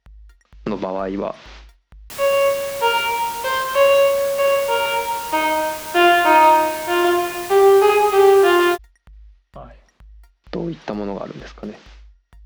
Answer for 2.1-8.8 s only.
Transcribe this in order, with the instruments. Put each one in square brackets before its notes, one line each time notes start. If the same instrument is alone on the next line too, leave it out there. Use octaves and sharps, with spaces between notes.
[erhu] C#5
A#4
C5
C#5
C#5
A#4
D#4
F4
D#4
F4
G4
G#4
G4
F4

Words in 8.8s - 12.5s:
はい。どういったものがあるんですかね？